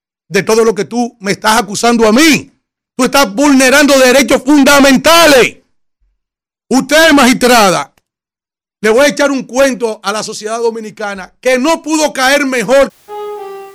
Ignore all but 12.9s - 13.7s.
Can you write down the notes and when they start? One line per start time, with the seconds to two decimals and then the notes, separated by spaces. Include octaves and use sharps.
13.09 G#4
13.38 G4